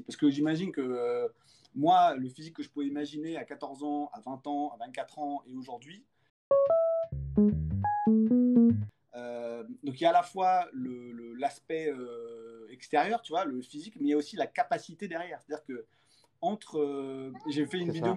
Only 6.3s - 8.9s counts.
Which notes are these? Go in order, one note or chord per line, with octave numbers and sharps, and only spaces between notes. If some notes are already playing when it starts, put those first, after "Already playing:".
C#5
E5
C#2
G#3
D#2
G2
G#5
A3
B3
A#3
G#2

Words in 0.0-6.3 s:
Parce que j'imagine que moi, le physique que je pouvais imaginer à 14 ans, à 20 ans, à 24 ans et aujourd'hui,